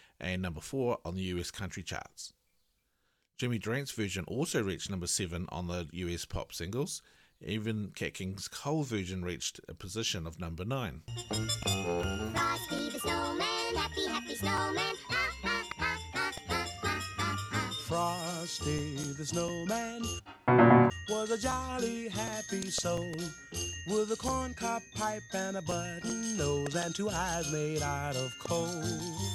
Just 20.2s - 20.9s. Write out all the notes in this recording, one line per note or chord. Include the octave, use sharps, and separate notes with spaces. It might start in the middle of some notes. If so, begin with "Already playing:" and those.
B2
A#2
B2